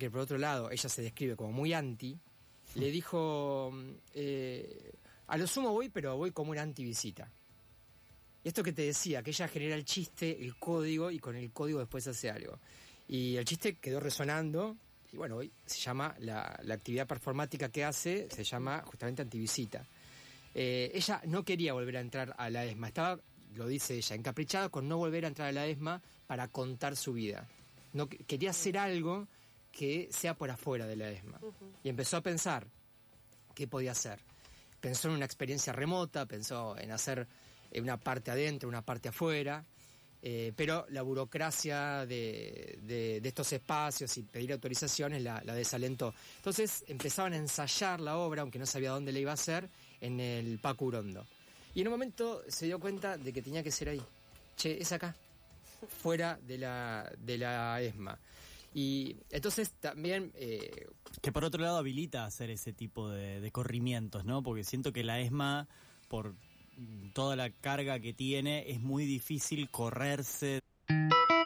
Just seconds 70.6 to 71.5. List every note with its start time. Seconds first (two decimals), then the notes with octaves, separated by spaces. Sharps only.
70.90 D#3
71.11 B4 E6
71.30 E4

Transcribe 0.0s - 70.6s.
que por otro lado, ella se describe como muy anti, le dijo, mm, eh, a lo sumo voy, pero voy como una antivisita. Y esto que te decía, que ella genera el chiste, el código, y con el código después hace algo. Y el chiste quedó resonando, y bueno, hoy se llama, la, la actividad performática que hace, se llama justamente antivisita. Eh, ella no quería volver a entrar a la ESMA, estaba, lo dice ella, encaprichada con no volver a entrar a la ESMA para contar su vida. No, que- quería hacer algo que sea por afuera de la ESMA. Y empezó a pensar qué podía hacer. Pensó en una experiencia remota, pensó en hacer una parte adentro, una parte afuera, eh, pero la burocracia de, estos espacios y pedir autorizaciones la, desalentó. Entonces empezaban a ensayar la obra, aunque no sabía dónde la iba a hacer, en el Paco Urondo. Y en un momento se dio cuenta de que tenía que ser ahí. Che, es acá, fuera de la, de la ESMA. Y entonces también eh, Que por otro lado habilita hacer ese tipo de, de corrimientos, ¿no? Porque siento que la ESMA, por mm, toda la carga que tiene, es muy difícil correrse